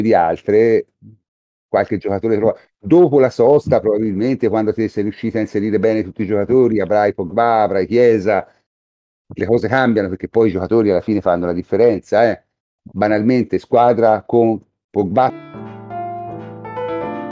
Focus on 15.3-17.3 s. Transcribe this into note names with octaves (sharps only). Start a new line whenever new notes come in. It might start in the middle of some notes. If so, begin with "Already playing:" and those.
Already playing: D3 E4
A2 G3
F4
A2 E3 G3
A4
B4
E4
C3 F3 A3 D4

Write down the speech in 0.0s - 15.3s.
di altre, qualche giocatore trova- Dopo la sosta, probabilmente, quando ti sei riuscito a inserire bene tutti i giocatori, avrai Pogba, avrai Chiesa, le cose cambiano perché poi i giocatori alla fine fanno la differenza. eh. Banalmente, squadra con Pogba